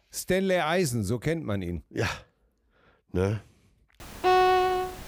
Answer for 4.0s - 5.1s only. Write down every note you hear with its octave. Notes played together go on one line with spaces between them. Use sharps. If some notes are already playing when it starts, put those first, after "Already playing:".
F#4